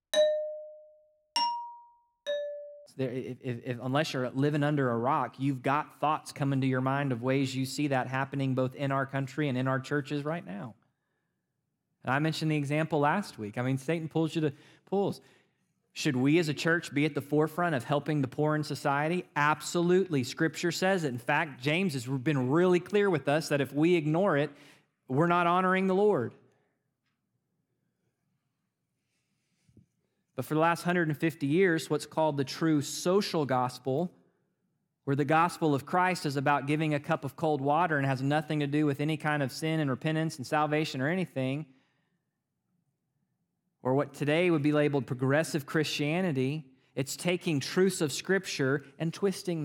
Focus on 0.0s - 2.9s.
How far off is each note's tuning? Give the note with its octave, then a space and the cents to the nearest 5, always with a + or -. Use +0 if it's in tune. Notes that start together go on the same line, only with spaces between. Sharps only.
D#5 -35
A#5 +30
D5 -10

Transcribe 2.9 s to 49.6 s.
if, if, unless you're living under a rock, you've got thoughts coming to your mind of ways you see that happening both in our country and in our churches right now. And I mentioned the example last week. I mean, Satan pulls you to pulls. Should we as a church be at the forefront of helping the poor in society? Absolutely. Scripture says it. In fact, James has been really clear with us that if we ignore it, we're not honoring the Lord. But for the last 150 years, what's called the true social gospel, where the gospel of Christ is about giving a cup of cold water and has nothing to do with any kind of sin and repentance and salvation or anything, or what today would be labeled progressive Christianity, it's taking truths of Scripture and twisting